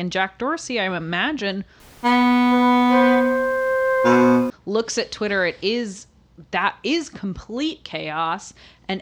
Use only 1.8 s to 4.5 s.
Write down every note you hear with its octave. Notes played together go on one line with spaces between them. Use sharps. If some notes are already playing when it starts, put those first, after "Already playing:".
B3
B4
C5
B2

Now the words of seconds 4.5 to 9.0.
looks at Twitter. It is that is complete chaos and